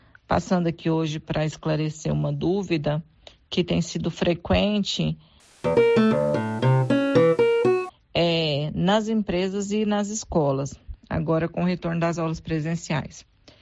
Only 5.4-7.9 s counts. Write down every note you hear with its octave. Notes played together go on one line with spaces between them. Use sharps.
E2
A#4
A3
D2
A2
C3
C#4
E3
A#4
F#4